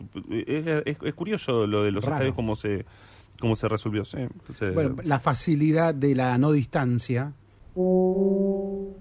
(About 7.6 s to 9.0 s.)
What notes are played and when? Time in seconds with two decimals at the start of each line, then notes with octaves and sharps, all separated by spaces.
7.77 F#3
8.13 G3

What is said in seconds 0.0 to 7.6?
es, es- es curioso lo de los Raro. estadios, cómo se, cómo se resolvió. sí. Entonces, Bueno, la facilidad de la no distancia